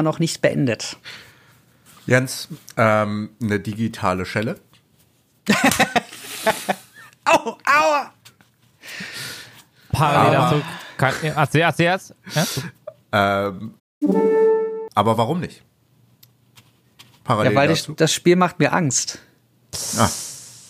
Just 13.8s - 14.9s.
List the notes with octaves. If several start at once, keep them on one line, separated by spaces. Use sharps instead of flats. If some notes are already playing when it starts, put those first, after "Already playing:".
D4
G3
A4